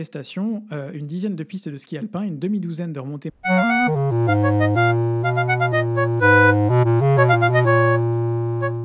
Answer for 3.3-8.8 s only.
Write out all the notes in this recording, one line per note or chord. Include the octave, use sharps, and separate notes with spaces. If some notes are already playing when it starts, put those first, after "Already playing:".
F#3 F#5
F5
A#3
F#5
B3
D#3
C#3
A#2
G#2 F5
C#5
D#5
A#2 F5
B2 F5
F5
F#5
F5
A#2 D#5
C#5
G#2 B4
B2
A#2
C#3
B2 C#5
F5
A#2
F5
B2 D#5
A#2 C#5
C#5